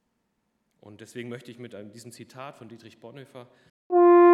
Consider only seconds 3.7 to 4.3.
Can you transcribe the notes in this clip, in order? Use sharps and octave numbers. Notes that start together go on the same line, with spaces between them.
F4